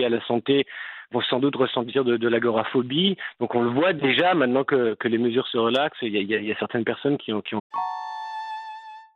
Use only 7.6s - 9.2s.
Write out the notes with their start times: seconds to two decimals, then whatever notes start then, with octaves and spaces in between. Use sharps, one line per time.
7.74 F#5 A5 A#5 C#6